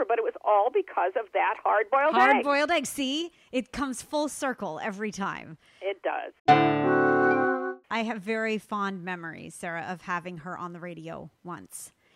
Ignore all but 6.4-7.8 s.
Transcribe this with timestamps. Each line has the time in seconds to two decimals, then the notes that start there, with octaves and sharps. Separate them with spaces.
6.48 A2 D3 E4 C5 F#5
6.83 C4 F#4
7.31 G5